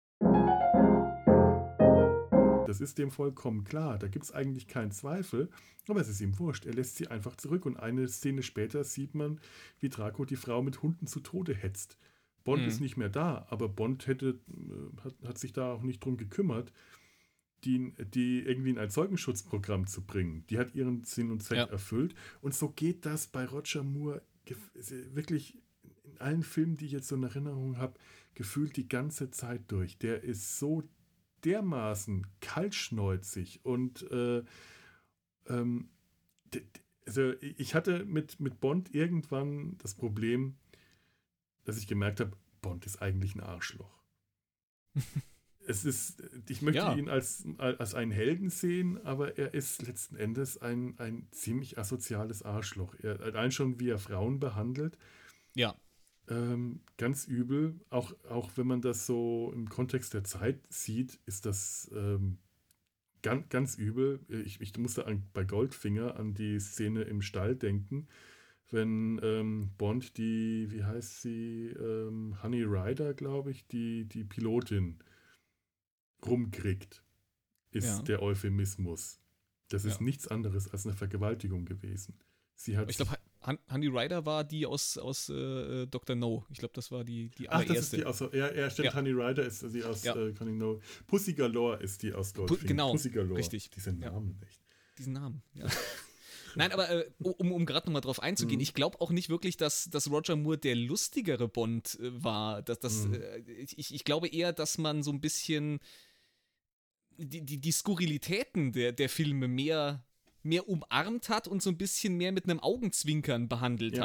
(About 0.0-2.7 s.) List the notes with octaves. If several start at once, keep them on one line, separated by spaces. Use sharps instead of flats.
C2 C3 F3 G#3
G#5
F#5
F5
C2 C3 F3 G#3
F2 C3 D#3 G#3
F2 C3 D#3 G#3 D#5
A#4
C2 C3 D#3 G#3 C5